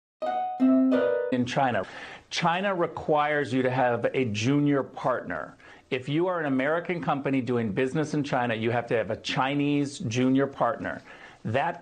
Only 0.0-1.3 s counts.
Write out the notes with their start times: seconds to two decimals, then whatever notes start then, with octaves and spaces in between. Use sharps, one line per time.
0.22 D#5 F#5
0.60 C4 E5
0.92 A#4 B4 D5 D#5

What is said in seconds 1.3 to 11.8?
in China. China requires you to have a junior partner. If you are an American company doing business in China, you have to have a Chinese junior partner. That